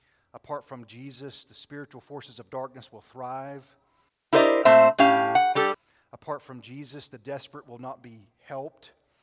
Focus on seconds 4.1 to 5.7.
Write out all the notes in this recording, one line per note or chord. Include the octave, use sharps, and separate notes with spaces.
E4 G4 A#4 C5 D5 D#5
A#2 A3 C4 C5 E5
A2 C#4 G4 F5
F#5
G3 G4 A4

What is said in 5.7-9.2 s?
Apart from Jesus, the desperate will not be helped.